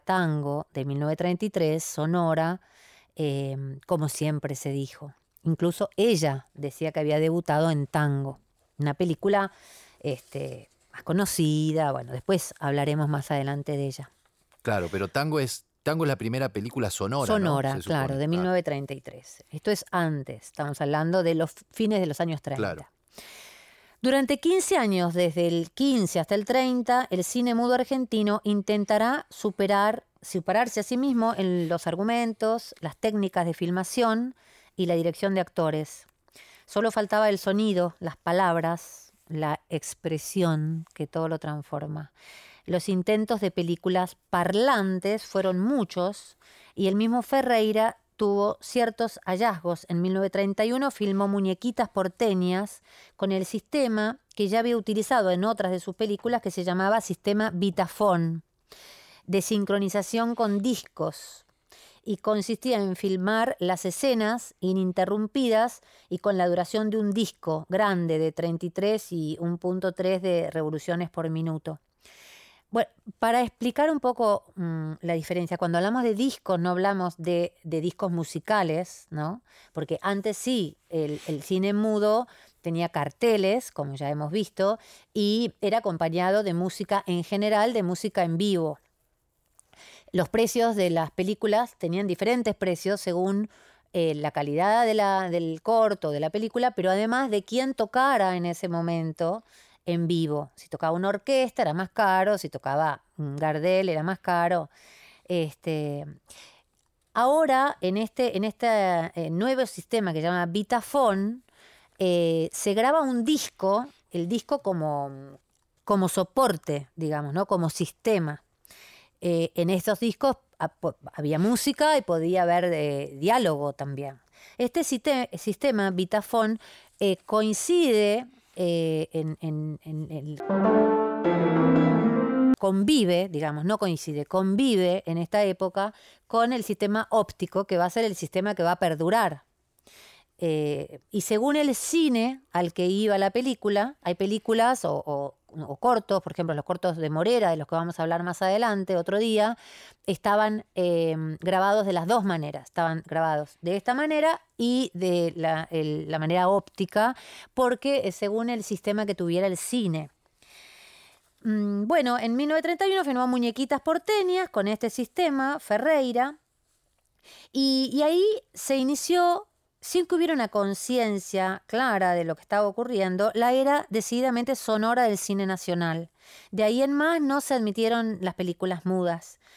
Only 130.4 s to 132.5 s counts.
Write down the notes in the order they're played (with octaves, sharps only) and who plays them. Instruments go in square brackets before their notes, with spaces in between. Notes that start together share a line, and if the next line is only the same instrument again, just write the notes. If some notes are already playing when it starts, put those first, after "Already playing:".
Already playing: [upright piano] F4 G4
[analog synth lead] G3
[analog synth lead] A3 [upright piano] D4
[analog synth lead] F3 [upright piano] E4
[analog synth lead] E3
[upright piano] A#3
[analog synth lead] E3 [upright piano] C4
[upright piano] D4
E4
F4
[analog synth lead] A3
A#3
C4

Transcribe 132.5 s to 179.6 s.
convive, digamos, no coincide, convive en esta época con el sistema óptico, que va a ser el sistema que va a perdurar. Eh, y según el cine al que iba la película, hay películas o, cortos, por ejemplo, los cortos de Morera, de los que vamos a hablar más adelante, otro día, estaban eh, grabados de las dos maneras. Estaban grabados de esta manera y de la, manera óptica, porque según el sistema que tuviera el cine. Mm, Bueno, en 1931 firmó Muñequitas Porteñas con este sistema, Ferreira, y, y ahí se inició, sin que hubiera una conciencia clara de lo que estaba ocurriendo, la era decididamente sonora del cine nacional. De ahí en más no se admitieron las películas mudas.